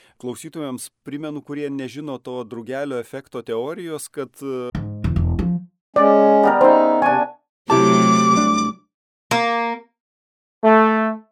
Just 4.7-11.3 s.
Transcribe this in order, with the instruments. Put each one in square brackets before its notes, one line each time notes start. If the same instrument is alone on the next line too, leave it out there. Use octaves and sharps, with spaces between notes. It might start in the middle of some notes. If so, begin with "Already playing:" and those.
[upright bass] G#2
E1
E1
F3
[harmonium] G#3 C#4 [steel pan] D5
[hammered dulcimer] G3 B3 A#4
[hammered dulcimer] C#3 E5 [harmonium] D#4 [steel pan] C5
[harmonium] C3 [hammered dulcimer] D4 C#6 [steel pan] G#5
[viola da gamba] C3 F#3 A3 [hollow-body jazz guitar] E4 G4 A5 [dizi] D6
[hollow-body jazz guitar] C2 D4
[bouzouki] A#3
[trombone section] A3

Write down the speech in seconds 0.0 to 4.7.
Klausytojams primenu, kurie nežino to drugelio efekto teorijos, kad e,